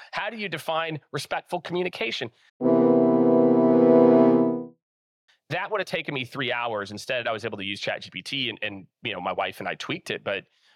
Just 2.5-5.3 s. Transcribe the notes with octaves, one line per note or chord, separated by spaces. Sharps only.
C3 E3 A#3 B3